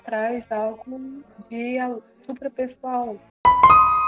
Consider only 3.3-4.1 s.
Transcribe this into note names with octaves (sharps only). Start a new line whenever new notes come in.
B5
C6
D#6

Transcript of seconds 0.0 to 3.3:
traz algo de suprapessoal.